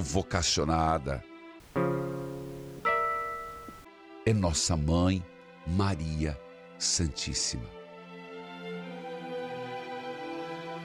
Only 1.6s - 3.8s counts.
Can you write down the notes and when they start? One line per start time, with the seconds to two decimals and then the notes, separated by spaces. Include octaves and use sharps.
1.76 C#3 F3
2.85 A#4 D5 E5 E6 B6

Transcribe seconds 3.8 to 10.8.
é nossa mãe Maria Santíssima.